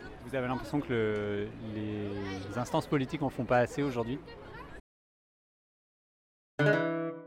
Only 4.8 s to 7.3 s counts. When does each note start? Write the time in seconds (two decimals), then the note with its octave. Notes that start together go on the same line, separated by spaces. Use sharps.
6.59 D3
6.66 G#3
6.73 E3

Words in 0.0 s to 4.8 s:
Vous avez l'impression que les instances politiques en font pas assez aujourd'hui?